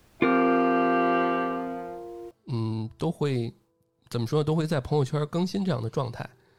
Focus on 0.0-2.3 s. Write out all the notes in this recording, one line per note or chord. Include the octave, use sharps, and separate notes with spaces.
F3 C4 F4 G4 A#4 F6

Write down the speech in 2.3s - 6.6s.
嗯都会怎么说，都会在朋友圈更新这样的状态，